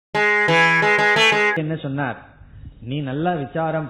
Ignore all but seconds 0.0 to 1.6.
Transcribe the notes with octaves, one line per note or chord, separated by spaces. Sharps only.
G#3
E3
G#3
G#3
A3
G#3